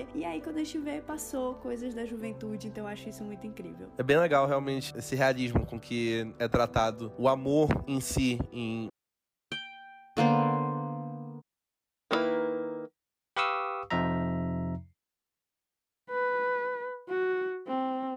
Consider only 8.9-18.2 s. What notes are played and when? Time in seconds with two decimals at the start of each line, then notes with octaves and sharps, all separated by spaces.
9.52 G5
10.17 D3 A#3 B3 C5
12.11 D#3 A#3 D#4 E4 B4
13.36 G4 B4 F5 C#6 D#6 E6
13.91 F2 C3 F3 D#4 E5 A#5
16.10 B4
17.09 F#4
17.68 C4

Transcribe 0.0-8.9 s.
E aí, quando a gente vê, passou coisas da juventude, então eu acho isso muito incrível. É bem legal, realmente, esse realismo com que é tratado o amor em si em